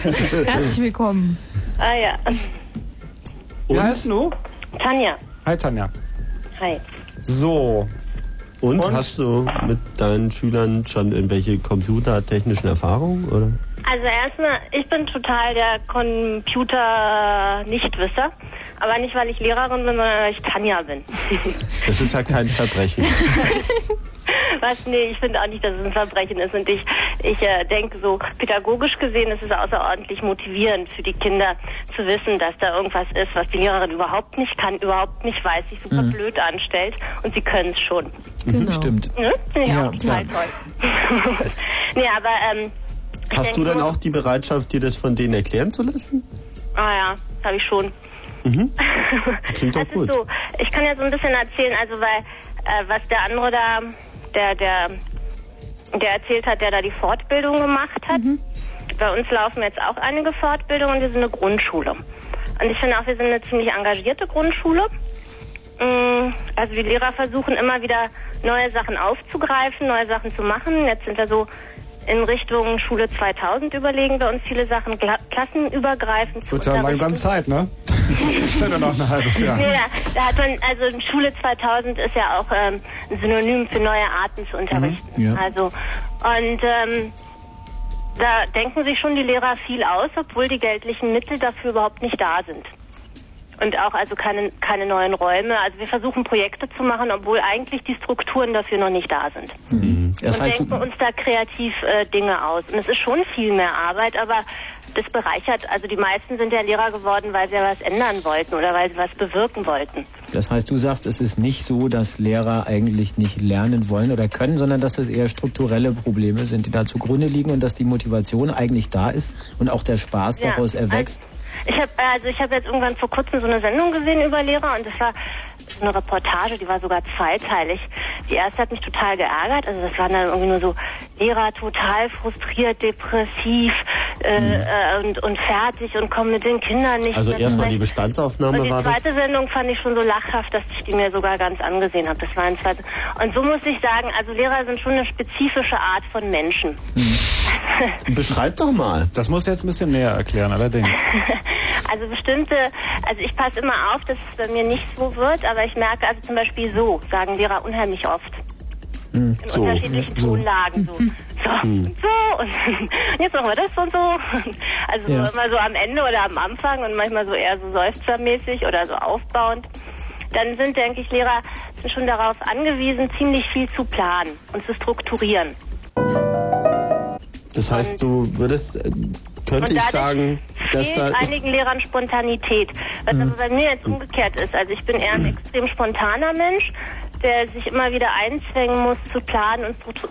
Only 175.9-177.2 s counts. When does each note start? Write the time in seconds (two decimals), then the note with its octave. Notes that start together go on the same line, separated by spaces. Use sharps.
175.97 A#1 G#2 D#3 B4
176.15 D5
176.34 F5
176.52 F#5
176.65 D#5
176.72 F5
176.91 D#5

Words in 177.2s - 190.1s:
Das heißt, du würdest, äh, könnte ich sagen, dass da... einigen Lehrern Spontanität. Was Mhm. aber bei mir jetzt umgekehrt ist. Also ich bin eher ein extrem spontaner Mensch, der sich immer wieder einzwängen muss zu planen und zu